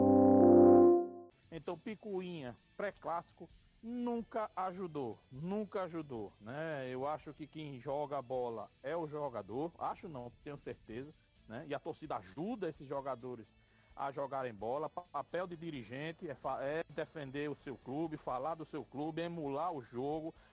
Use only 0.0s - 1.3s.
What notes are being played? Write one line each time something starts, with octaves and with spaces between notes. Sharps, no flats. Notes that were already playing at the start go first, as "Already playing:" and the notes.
Already playing: G2 G3 C4
F4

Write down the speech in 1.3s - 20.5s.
Então, picuinha, pré-clássico, nunca ajudou, nunca ajudou, né? Eu acho que quem joga a bola é o jogador, acho não, tenho certeza, né? E a torcida ajuda esses jogadores a jogarem bola. Pa- Papel de dirigente é, é defender o seu clube, falar do seu clube, emular o jogo,